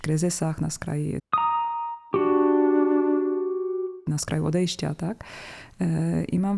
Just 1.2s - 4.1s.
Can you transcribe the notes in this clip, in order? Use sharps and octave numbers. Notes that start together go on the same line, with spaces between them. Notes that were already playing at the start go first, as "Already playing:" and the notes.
A#5 D#6
D4 F#4 G4